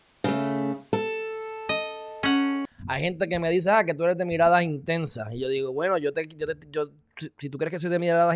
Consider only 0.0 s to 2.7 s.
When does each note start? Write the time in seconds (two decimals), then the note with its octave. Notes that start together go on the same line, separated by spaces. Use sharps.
0.24 C#3 A3
0.93 A4
1.69 D#5
2.23 C#4 F#5